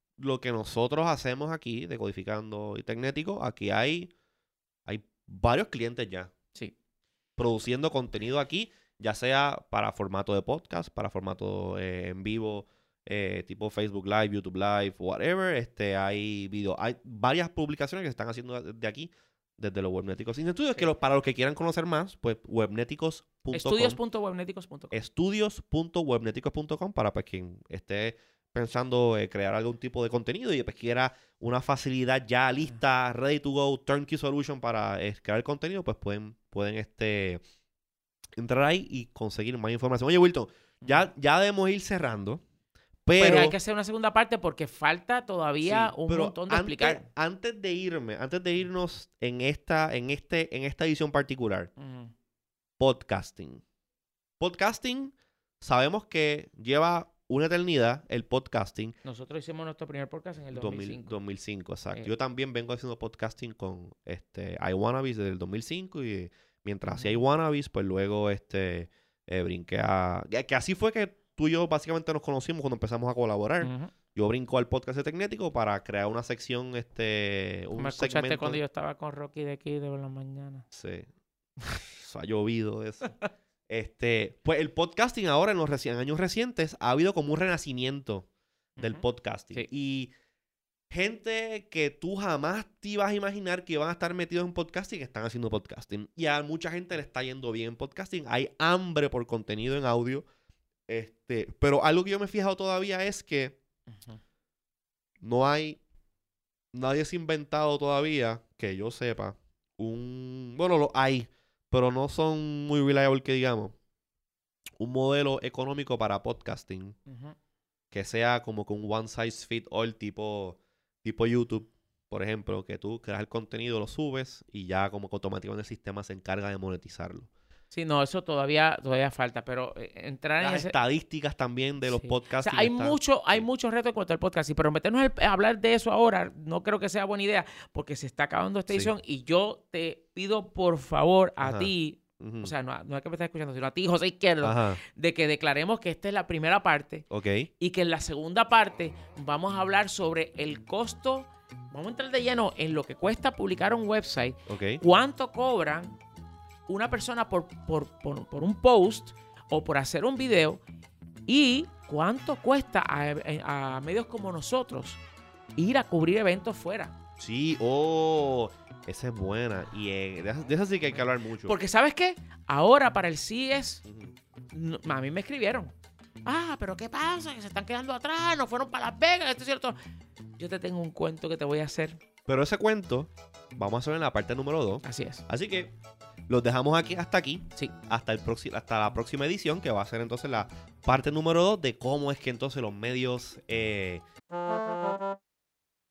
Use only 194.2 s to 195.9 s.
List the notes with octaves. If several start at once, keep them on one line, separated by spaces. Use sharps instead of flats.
F3
A3
F3
G3
G3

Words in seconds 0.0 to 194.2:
lo que nosotros hacemos aquí, de Codificando y Tecnético, aquí hay, hay varios clientes ya sí. produciendo contenido aquí, ya sea para formato de podcast, para formato eh, en vivo, eh, tipo Facebook Live, YouTube Live, whatever. Este, hay video, hay varias publicaciones que se están haciendo de aquí, desde los Webnéticos Sin Estudios, que los- para los que quieran conocer más, pues webnéticos.com. Estudios.webnéticos.com. estudios.webneticos.com para pues quien esté pensando eh, crear algún tipo de contenido y pues quiera una facilidad ya lista, ready to go, turnkey solution para eh, crear contenido, pues pueden, pueden este, entrar ahí y conseguir más información. Oye, Wilton, ya, ya debemos ir cerrando, pero... Pero, hay que hacer una segunda parte porque falta todavía Sí, un pero montón de antes, explicar. Antes de irme, antes de irnos en esta, en este, en esta edición particular. Podcasting. Podcasting, sabemos que lleva una eternidad el podcasting. Nosotros hicimos nuestro primer podcast en el 2000 2005. 2005, exacto. Eh. Yo también vengo haciendo podcasting con este iWannabes desde el 2005 y mientras hacía Ujú. iWannabes, pues luego este eh, brinqué a... Que, así fue que tú y yo básicamente nos conocimos cuando empezamos a colaborar. Yo brinco al podcast de Tecnético para crear una sección, este... Un Me escuchaste segmento- cuando yo estaba con Rocky de aquí de la mañana. Sí. Eso ha llovido de eso. Este, pues el podcasting ahora en los años recientes ha habido como un renacimiento del podcasting. Sí. Y gente que tú jamás te ibas a imaginar que iban a estar metidos en podcasting están haciendo podcasting. Y a mucha gente le está yendo bien en podcasting. Hay hambre por contenido en audio. Este, pero algo que yo me he fijado todavía es que no hay. Nadie se ha inventado todavía, que yo sepa, un. Bueno, lo hay, pero no son muy reliable que digamos. Un modelo económico para podcasting que sea como que un one size fit all tipo, tipo YouTube, por ejemplo, que tú creas el contenido, lo subes y ya como que automáticamente el sistema se encarga de monetizarlo. Sí, no, eso todavía, todavía falta, pero eh, entrar en Las ese... estadísticas también de los Sí. O podcasts. sea, hay mucho, hay muchos retos en cuanto al podcast, pero meternos a hablar de eso ahora no creo que sea buena idea, porque se está acabando esta Sí. edición y yo te pido por favor a Ajá. ti, o sea, no, no es que me estás escuchando, sino a ti, José Izquierdo, Ajá, de que declaremos que esta es la primera parte ok. y que en la segunda parte vamos a hablar sobre el costo, vamos a entrar de lleno en lo que cuesta publicar un website, Ok. cuánto cobran una persona por, por, por- por un post o por hacer un video y cuánto cuesta a, a medios como nosotros ir a cubrir eventos fuera. Sí, oh, esa es buena. Y eh, de, esa, de esa sí que hay que hablar mucho. Porque ¿sabes qué? Ahora para el CES, no- a mí me escribieron. Ah, pero ¿qué pasa? Que se están quedando atrás, no fueron para Las Vegas, esto es cierto. Yo te tengo un cuento que te voy a hacer. Pero ese cuento vamos a hacer en la parte número 2. Así es. Así que los dejamos aquí hasta aquí. Sí. hasta, el próximo hasta la próxima edición, que va a ser entonces la parte número 2 de cómo es que entonces los medios eh,